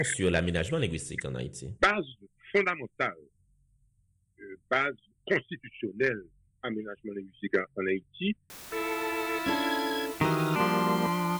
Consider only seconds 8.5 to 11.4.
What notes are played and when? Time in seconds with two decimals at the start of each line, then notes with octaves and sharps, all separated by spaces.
8.72 E4 F4 A4
9.46 C#4 D4 A4 G#6
10.21 D#3 E3 F#4 G4 A#4 D#6 F6
10.56 F3 G3 A#3 D4 C6